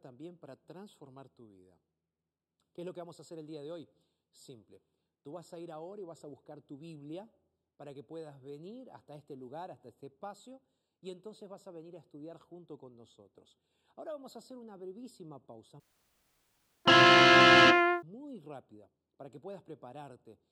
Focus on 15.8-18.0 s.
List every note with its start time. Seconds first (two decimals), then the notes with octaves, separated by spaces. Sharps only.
16.88 C4 E4 F4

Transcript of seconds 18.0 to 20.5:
muy rápida, para que puedas prepararte,